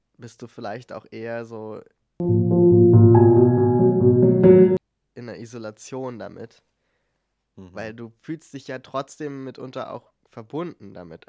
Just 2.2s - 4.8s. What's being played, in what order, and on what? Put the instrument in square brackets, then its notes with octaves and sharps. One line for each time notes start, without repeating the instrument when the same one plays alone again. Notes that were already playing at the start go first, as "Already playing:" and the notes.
Already playing: [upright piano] F3
A#2
F3
A#2
A#2
B2 G#5
B2
B2
F#3
B2
F#3
F#3